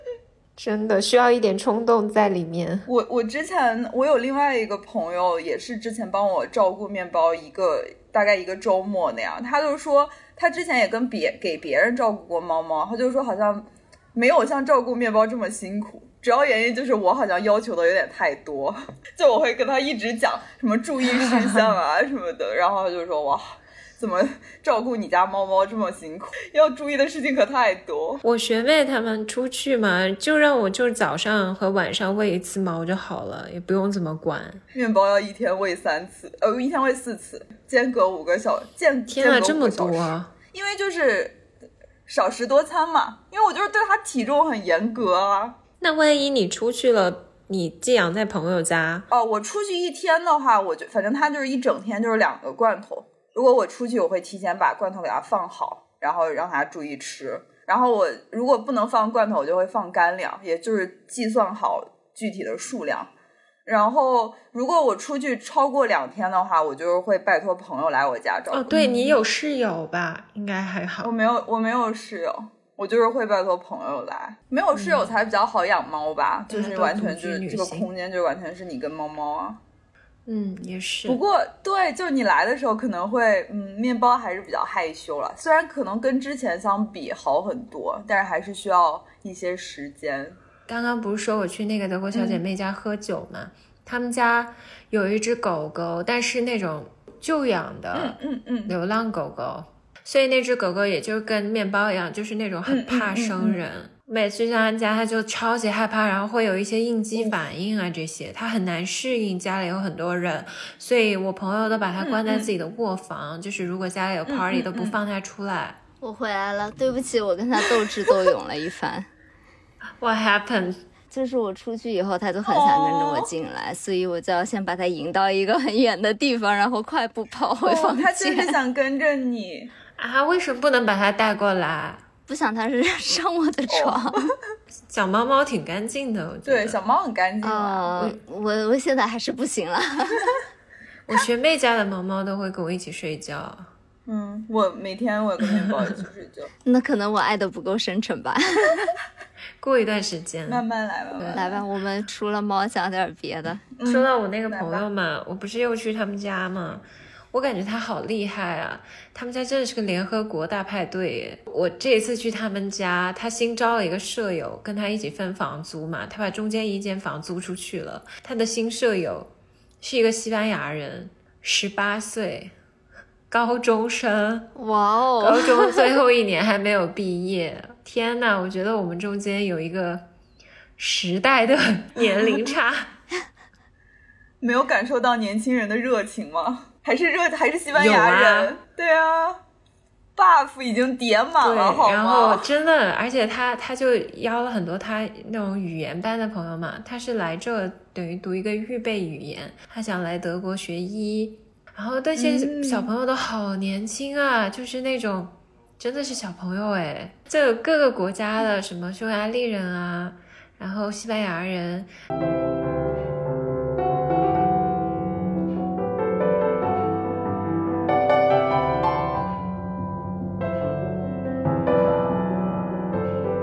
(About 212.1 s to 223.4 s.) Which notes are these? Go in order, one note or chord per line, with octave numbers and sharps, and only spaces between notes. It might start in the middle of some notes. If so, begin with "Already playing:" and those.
Already playing: D2 C3 E3 E5 G5
E3 C5 E5
C3
D2
G3
D2
C3
D2
C3
F#4
D2
E3 F#4
G4
F#2 F#4
B3
E3
F#2
F#2
C4 E4
F#3 F#4
A2 G4 B4
F#3 A4 C5
A1 B4 D5
C4 A4 C5
G2 F#4 A4
E3
B3
G2
E3
B3
C3 D5 F#5
C3 D5 F#5
C3 E5 G5
D2 G5 B5
E3
A5 C6
E3
F#2 G5 B5
F#2
F#2
G1
F#2
G1
E2 C5 E5
D3
F#3
C4
C4
E2
B1 B4 D5
B1
B1
F#3
B1
F#3
G1 A4 C5
C4
G4 B4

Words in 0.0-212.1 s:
真的需要一点冲动在里面。我我之前我有另外一个朋友，也是之前帮我照顾面包一个大概一个周末那样，他就说他之前也跟别给别人照顾过猫猫，他就说好像没有像照顾面包这么辛苦，主要原因就是我好像要求的有点太多，就我会跟他一直讲什么注意事项啊什么的，然后他就说哇。怎么照顾你家猫猫这么辛苦？要注意的事情可太多。我学妹他们出去嘛，就让我就是早上和晚上喂一次猫就好了，也不用怎么管。面包要一天喂三次，呃，一天喂四次，间隔五个小间。天啊，这么多！因为就是少食多餐嘛，因为我就是对它体重很严格啊。那万一你出去了，你寄养在朋友家？哦，我出去一天的话，我就反正它就是一整天就是两个罐头。如果我出去，我会提前把罐头给它放好，然后让它注意吃。然后我如果不能放罐头，我就会放干粮，也就是计算好具体的数量。然后如果我出去超过两天的话，我就是会拜托朋友来我家照顾。哦，对你有室友吧？应该还好。我没有，我没有室友，我就是会拜托朋友来。没有室友才比较好养猫吧？就是完全就是这个空间就完全是你跟猫猫啊。嗯，也是。不过，对，就你来的时候可能会，嗯，面包还是比较害羞了。虽然可能跟之前相比好很多，但是还是需要一些时间。刚刚不是说我去那个德国小姐妹家喝酒吗？他们家有一只狗狗，但是那种旧养的，嗯嗯，流浪狗狗，所以那只狗狗也就跟面包一样，就是那种很怕生人。每次去他家，他就超级害怕，然后会有一些应激反应啊，这些他很难适应家里有很多人，所以我朋友都把他关在自己的卧房，就是如果家里有 party 都不放他出来。我回来了，对不起，我跟他斗智斗勇了一番。What happened？就是我出去以后，他就很想跟着我进来，所以我就要先把他引到一个很远的地方，然后快步跑回房间。他就是想跟着你啊？为什么不能把他带过来？不想它是 上我的床。哦小猫猫挺干净的，我觉得。对，小猫很干净啊。我我我现在还是不行了。我学妹家的猫猫都会跟我一起睡觉。嗯，我每天我跟面包一起睡觉。那可能我爱的不够深沉吧。过一段时间，慢慢来，慢慢来吧。我们除了猫讲点别的。嗯、说到我那个朋友嘛，我不是又去他们家嘛，我感觉他好厉害啊！他们家真的是个联合国大派对耶。我这一次去他们家，他新招了一个舍友，跟他一起分房租嘛，他把中间一间房租出去了。他的新舍友是一个西班牙人，十八岁。高中生，哇哦！高中最后一年还没有毕业，天呐！我觉得我们中间有一个时代的年龄差，没有感受到年轻人的热情吗？还是热还是西班牙人？啊对啊，buff 已经叠满了，好吗？然后真的，而且他他就邀了很多他那种语言班的朋友嘛，他是来这等于读一个预备语言，他想来德国学医。然后那些小朋友都好年轻啊，嗯、就是那种真的是小朋友哎，就有各个国家的，什么匈牙利人啊，然后西班牙人，